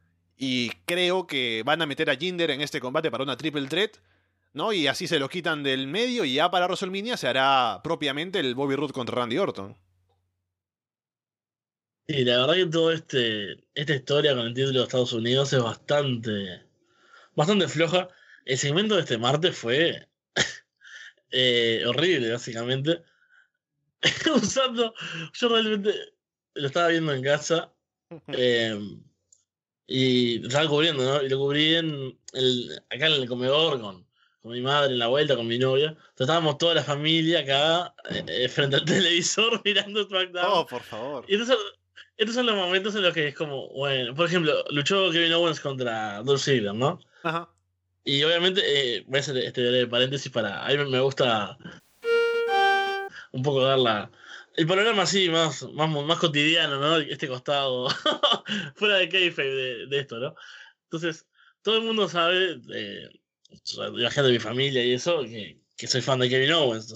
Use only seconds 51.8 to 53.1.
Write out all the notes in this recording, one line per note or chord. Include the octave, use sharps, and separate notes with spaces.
A#4
G4 G5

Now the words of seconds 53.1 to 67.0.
un poco dar la. El panorama así, más, más, más cotidiano, ¿no? Este costado, fuera de kayfabe de, de esto, ¿no? Entonces, todo el mundo sabe, eh, la gente de mi familia y eso, que, que soy fan de Kevin Owens, o